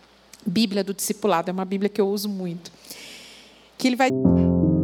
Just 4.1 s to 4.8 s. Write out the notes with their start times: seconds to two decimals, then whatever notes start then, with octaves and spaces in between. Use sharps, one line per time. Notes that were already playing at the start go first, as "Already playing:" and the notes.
Already playing: C3
4.25 F2
4.63 D#3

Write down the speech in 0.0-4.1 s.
Bíblia do Discipulado, é uma Bíblia que eu uso muito. Que ele vai